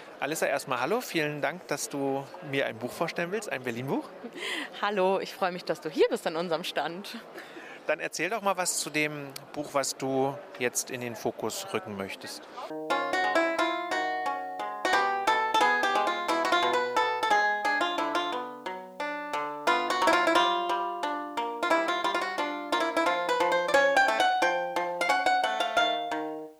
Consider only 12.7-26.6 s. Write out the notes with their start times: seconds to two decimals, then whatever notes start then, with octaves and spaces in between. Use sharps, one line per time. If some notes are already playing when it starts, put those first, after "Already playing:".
Already playing: D#3
12.90 C#4 F4
13.13 F#4
13.24 G#3
13.35 E4
13.58 E4 F4
13.91 D#3 F#4
14.26 C#4
14.59 G#3
14.85 F#4
14.93 B2 G4
15.27 B2 A4
15.54 A4
15.60 B3 G#4
15.83 G4
15.95 G#3
16.07 F4
16.28 B2 E4
16.45 F#4
16.52 F4
16.63 B2
16.73 B4
16.96 B3 A4
17.23 A4
17.30 G#3 G#4
17.65 D4 G#4
17.81 F4
17.98 D3 E4
18.15 F4
18.32 B3
18.66 F#3
19.00 D4
19.33 D3
19.67 B3 F4
19.90 F#4
20.02 F#3
20.07 E4
20.13 F4
20.27 E4
20.35 G3 F4
20.69 G3
21.03 D4
21.37 A#3
21.63 F4
21.70 G3 E4
21.88 F4
22.04 G3 F4
22.14 F4
22.21 F#4
22.38 D4 F4
22.72 A#3 F4
22.80 E4
22.97 E4
23.06 F3 F4
23.29 B4
23.40 F3
23.52 C5
23.68 D5
23.74 C#4 C#5
23.97 G5
24.08 A3
24.20 F#5
24.42 F3 G5
24.76 F3
25.01 F5
25.09 C#4 F#5
25.26 F#5
25.44 A3 F#5
25.60 F5
25.77 D#3 F5
26.11 D#3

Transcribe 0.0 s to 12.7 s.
Alissa, erstmal hallo. Vielen Dank, dass du mir ein Buch vorstellen willst, ein Berlin-Buch. Hallo, ich freue mich, dass du hier bist an unserem Stand. Dann erzähl doch mal was zu dem Buch, was du jetzt in den Fokus rücken möchtest.